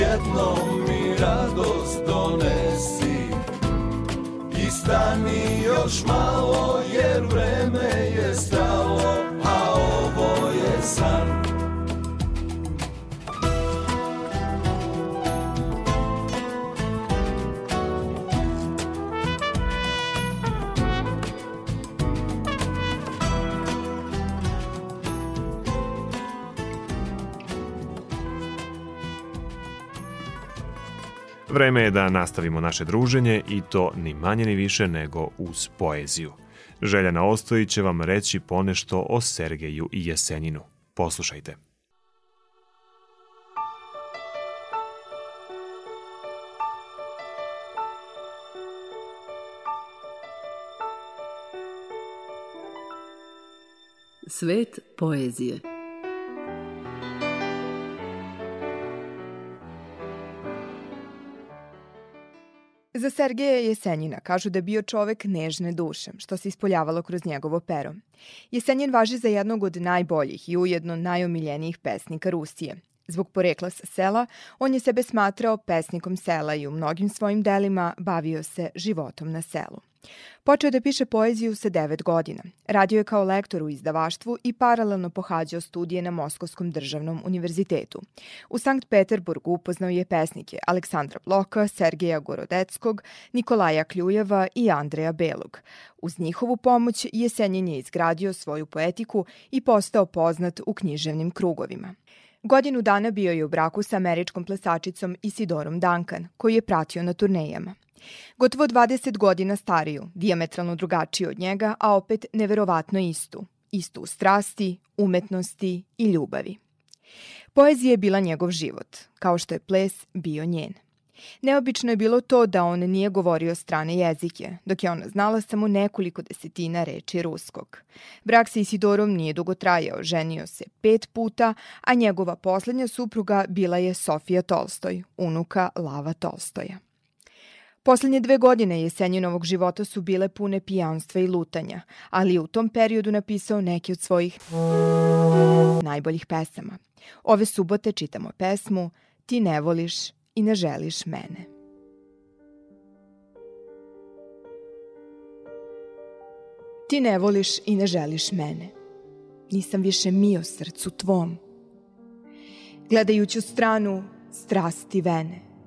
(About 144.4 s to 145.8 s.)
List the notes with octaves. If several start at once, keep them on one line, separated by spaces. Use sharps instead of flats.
E3
G#4
F#4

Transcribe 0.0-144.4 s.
jednom mi radost donesi. Stani još malo jer vreme je stalo, a ovo je san. Vreme je da nastavimo naše druženje i to ni manje ni više nego uz poeziju. Željana Ostojić će vam reći ponešto o Sergeju i Jesenjinu. Poslušajte. Svet poezije Za Sergeja Jesenjina kažu da je bio čovek nežne duše, što se ispoljavalo kroz njegovo pero. Jesenjin važi za jednog od najboljih i ujedno najomiljenijih pesnika Rusije. Zbog porekla sa sela, on je sebe smatrao pesnikom sela i u mnogim svojim delima bavio se životom na selu. Počeo da piše poeziju sa 9 godina. Radio je kao lektor u izdavaštvu i paralelno pohađao studije na Moskovskom državnom univerzitetu. U Sankt Peterburgu upoznao je pesnike Aleksandra Bloka, Sergeja Gorodeckog, Nikolaja Kljujeva i Andreja Belog. Uz njihovu pomoć Jesenjen je izgradio svoju poetiku i postao poznat u književnim krugovima. Godinu dana bio je u braku sa američkom plesačicom Isidorom Duncan, koju je pratio na turnejama. Gotovo 20 godina stariju, diametralno drugačiju od njega, a opet neverovatno istu. Istu u strasti, umetnosti i ljubavi. Poezija je bila njegov život, kao što je ples bio njen. Neobično je bilo to da on nije govorio strane jezike, dok je ona znala samo nekoliko desetina reči ruskog. Brak sa Isidorom nije dugo trajao, ženio se pet puta, a njegova poslednja supruga bila je Sofija Tolstoj, unuka Lava Tolstoja. Poslednje dve godine Jesenjinovog života su bile pune pijanstva i lutanja, ali je u tom periodu napisao neke od svojih